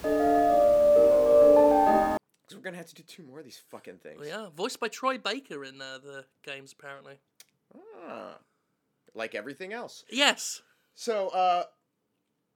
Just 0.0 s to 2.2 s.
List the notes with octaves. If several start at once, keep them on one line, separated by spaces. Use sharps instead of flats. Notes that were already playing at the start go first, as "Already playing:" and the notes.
D4 A4 D#5
F5
D#5
A#3 D#4 G4 D5
D5
D5
C4 D#4 G4 A#4
C5
D5
A#3 D4 A4
A5
G5
A3 C4 D#4 G4 D#5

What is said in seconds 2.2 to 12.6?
because we're gonna have to do two more of these fucking things. yeah. Voiced by Troy Baker in uh, the games, apparently. Ah, like everything else. Yes. So, uh,